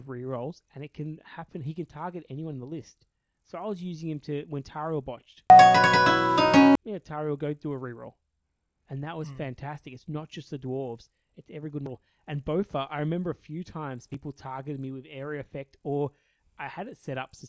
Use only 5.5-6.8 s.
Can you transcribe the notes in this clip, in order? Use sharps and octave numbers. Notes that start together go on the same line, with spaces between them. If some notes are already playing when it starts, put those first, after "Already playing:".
Already playing: B2 F#3 B3 D#5
C#5
B4
C#5
B4
E4
D#4
C#4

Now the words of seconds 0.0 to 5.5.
rerolls, and it can happen. He can target anyone in the list. So I was using him to when Tauriel botched.